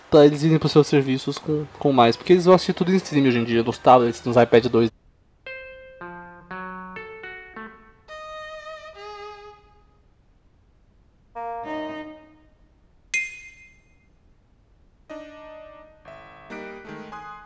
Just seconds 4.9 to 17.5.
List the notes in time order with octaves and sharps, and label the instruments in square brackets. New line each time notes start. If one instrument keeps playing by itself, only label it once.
[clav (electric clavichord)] C5
F3
F#3
A4
F#4
A3
[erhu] D#5
G#4
[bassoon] A#3
[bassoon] F#2 [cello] D#4
[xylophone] C7 D#7
[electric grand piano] D4 D#4 D#5
G1 E5
G3 A#3 D#4 F#6 B6 D7
D#3 G#3 A3
G#5 C6 D#6 F#6